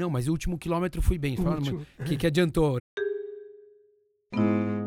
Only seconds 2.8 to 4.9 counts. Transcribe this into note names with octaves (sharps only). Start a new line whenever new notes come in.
G4 G#4
G#2 B3 E4